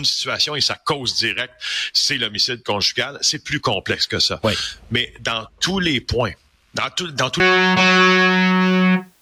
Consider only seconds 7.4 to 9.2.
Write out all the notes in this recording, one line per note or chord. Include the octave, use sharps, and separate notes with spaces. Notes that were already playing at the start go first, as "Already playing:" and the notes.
Already playing: F#3
F#3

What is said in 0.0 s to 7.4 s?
situation et sa cause directe, c'est l'homicide conjugal. C'est plus complexe que ça. Oui. Mais dans tous les points, dans, dans tous